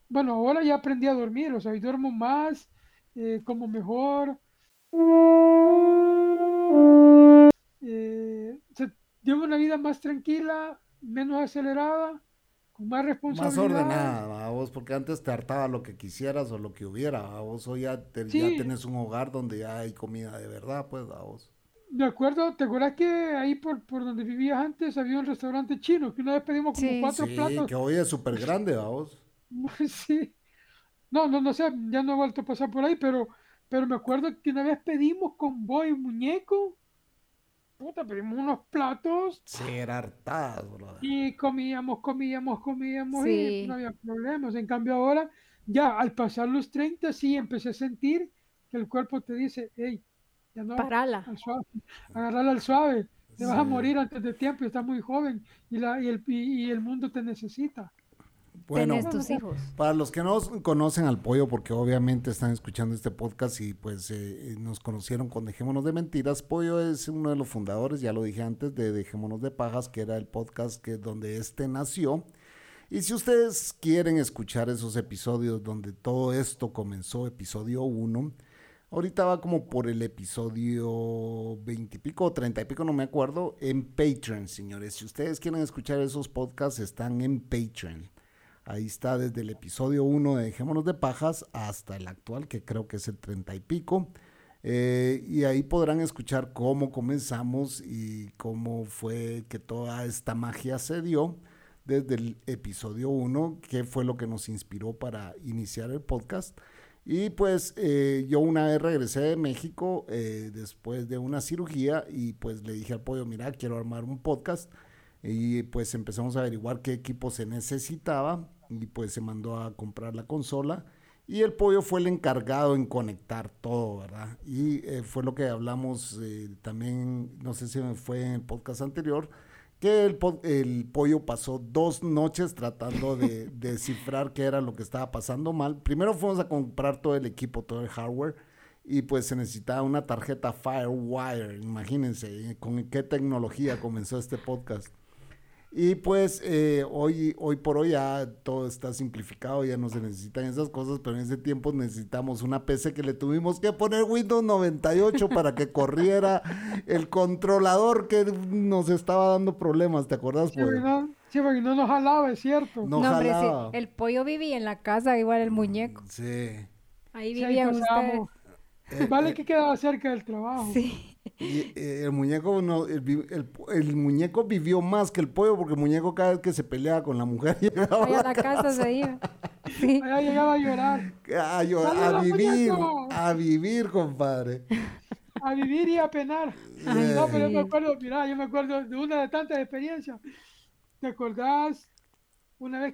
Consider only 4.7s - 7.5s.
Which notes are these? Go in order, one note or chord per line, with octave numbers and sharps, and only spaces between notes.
E4
F4
F4
D4